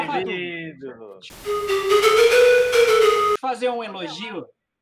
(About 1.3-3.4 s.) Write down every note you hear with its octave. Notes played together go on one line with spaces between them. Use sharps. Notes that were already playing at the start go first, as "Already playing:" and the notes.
G#4
G4
G#4
A4
A#4
B4
A#4
A4
G#4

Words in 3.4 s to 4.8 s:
eu fazer um elogio.